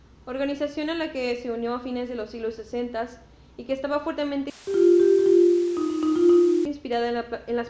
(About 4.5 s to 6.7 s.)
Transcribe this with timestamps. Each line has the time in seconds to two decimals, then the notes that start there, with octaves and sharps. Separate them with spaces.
4.67 G4
4.74 F4
5.00 G4
5.19 G4
5.26 F4
5.77 D#4
5.90 D#4
6.03 D#4
6.16 F4
6.29 D#4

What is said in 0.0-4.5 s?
organización a la que se unió a fines de los siglos 60 y que estaba fuertemente